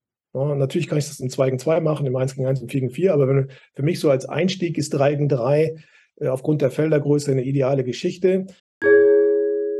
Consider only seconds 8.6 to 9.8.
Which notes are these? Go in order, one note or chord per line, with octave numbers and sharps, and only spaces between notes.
E4 G#4 C#5 G#6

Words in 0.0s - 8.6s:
Ja, natürlich kann ich das in 2 gegen 2 machen, im 1 gegen 1 und 4 gegen 4, aber wenn, für mich so als Einstieg ist 3 gegen 3 äh, aufgrund der Feldergröße eine ideale Geschichte.